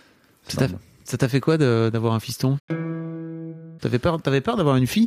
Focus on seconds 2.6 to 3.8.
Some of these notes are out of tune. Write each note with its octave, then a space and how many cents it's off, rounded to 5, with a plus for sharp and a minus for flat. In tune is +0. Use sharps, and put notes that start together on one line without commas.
E3 -15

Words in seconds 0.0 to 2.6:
Ça t'a- fait quoi d'avoir un fiston?